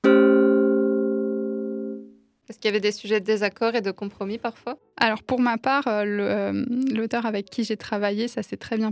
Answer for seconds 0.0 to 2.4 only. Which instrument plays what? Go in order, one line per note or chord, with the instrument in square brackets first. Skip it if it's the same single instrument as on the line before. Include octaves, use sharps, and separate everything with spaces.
[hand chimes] A3 C#4 G4 C5 F6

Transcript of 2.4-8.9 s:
Est-ce qu'il y avait des sujets de désaccord et de compromis parfois? Alors pour ma part, euh, euh, l'auteur avec qui j'ai travaillé, ça s'est très bien